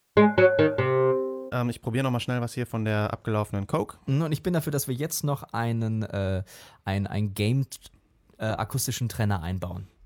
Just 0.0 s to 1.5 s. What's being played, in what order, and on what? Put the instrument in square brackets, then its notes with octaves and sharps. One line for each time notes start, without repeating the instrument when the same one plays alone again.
[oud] G#3
F#3
D#3
C3